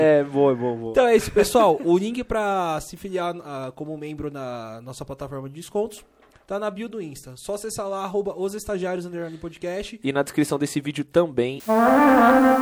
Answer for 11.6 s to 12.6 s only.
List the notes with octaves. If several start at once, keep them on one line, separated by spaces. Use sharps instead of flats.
A3
A#3
C4
D4
C4
A#3
C4
C4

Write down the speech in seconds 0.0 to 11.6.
É, é bom, é bom, bom. Então é isso, pessoal. o link pra se filiar uh, como membro na nossa plataforma de descontos tá na bio do Insta. Só acessar lá, arroba os estagiários podcast. E na descrição desse vídeo também.